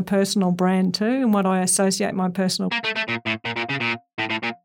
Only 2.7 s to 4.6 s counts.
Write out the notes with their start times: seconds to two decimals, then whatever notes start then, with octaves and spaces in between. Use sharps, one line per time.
2.71 A#3
2.84 A3
2.96 A3
3.08 A#2
3.26 A2
3.45 A#2
3.57 A#2
3.70 C#3
3.81 A#2
4.19 A2
4.30 A2
4.43 A#2